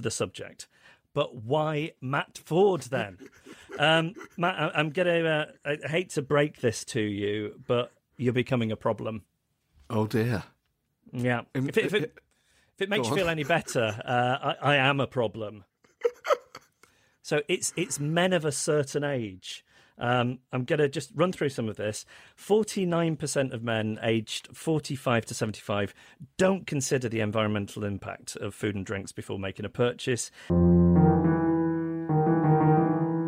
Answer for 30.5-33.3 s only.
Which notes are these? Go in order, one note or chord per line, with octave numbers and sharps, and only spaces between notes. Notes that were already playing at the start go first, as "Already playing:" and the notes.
Already playing: F2 F3
D#3
E3
E3
D#3
E3
D#3
D#3
E3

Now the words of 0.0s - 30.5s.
the subject. But why Matt Forde then? um, Matt, I- I'm gonna. Uh, I hate to break this to you, but you're becoming a problem. Oh dear. Yeah. If it, if it, if it makes you feel any better, uh, I, I am a problem. so it's it's men of a certain age. Um, I'm going to just run through some of this. 49% of men aged 45 to 75 don't consider the environmental impact of food and drinks before making a purchase.